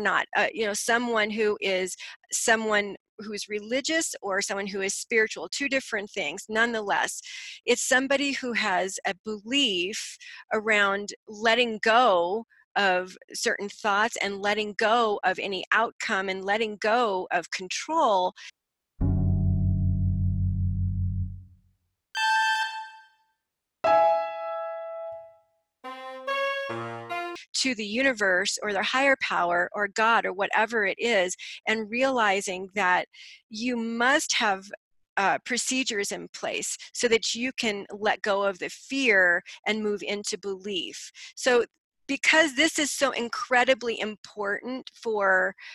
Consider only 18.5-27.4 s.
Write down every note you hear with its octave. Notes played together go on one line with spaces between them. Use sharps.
F1 F#2 D3 C#4
A5 G6
E5 G#5
C4
C#5
A#2
F4